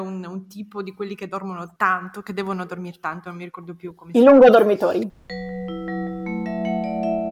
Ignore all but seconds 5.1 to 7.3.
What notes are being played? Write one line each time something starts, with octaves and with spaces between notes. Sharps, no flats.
F#3 B4
F#3
E4
F#3
F#3
A3
F#3 E5
A3 F#5
F#3 D5
E4 E5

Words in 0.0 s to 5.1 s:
un, un, tipo di quelli che dormono tanto, che devono dormire tanto, non mi ricordo più come I lungodormitori.